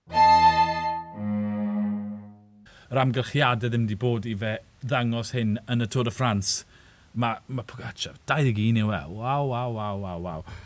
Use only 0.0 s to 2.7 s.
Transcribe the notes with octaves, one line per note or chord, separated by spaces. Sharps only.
E2 D#5 A5 C7
G#2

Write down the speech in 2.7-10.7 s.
yr amgylchiadau ddim wedi bod i fe ddangos hyn yn y Tôr y Ffrans. Mae ma Pogacar, 21 yw e, waw, waw, waw, waw, waw.